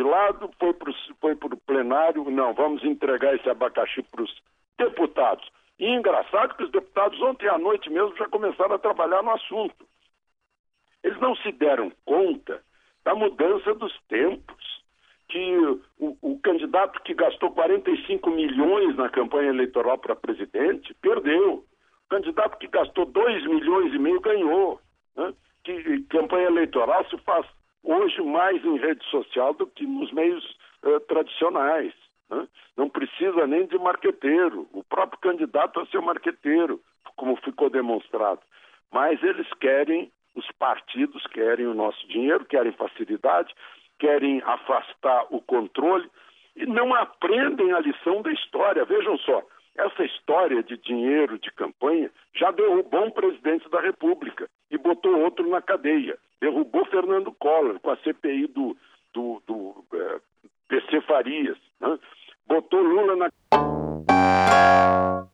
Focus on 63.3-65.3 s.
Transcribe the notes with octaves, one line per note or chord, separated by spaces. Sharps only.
D#2 D3 A5
F#2 C#4 G5
C#5 F5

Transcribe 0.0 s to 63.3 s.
lado, foi para o plenário, não, vamos entregar esse abacaxi para os deputados. E engraçado que os deputados ontem à noite mesmo já começaram a trabalhar no assunto. Eles não se deram conta da mudança dos tempos. Que o, o candidato que gastou 45 milhões na campanha eleitoral para presidente perdeu. O candidato que gastou 2 milhões e meio ganhou. né? Que campanha eleitoral se faz hoje mais em rede social do que nos meios eh, tradicionais. né? Não precisa nem de marqueteiro. O próprio candidato é seu marqueteiro, como ficou demonstrado. Mas eles querem, os partidos querem o nosso dinheiro, querem facilidade, querem afastar o controle e não aprendem a lição da história. Vejam só, essa história de dinheiro de campanha já derrubou um presidente da República e botou outro na cadeia. Derrubou Fernando Collor com a CPI do, do, do eh, PC Farias. né? Botou Lula na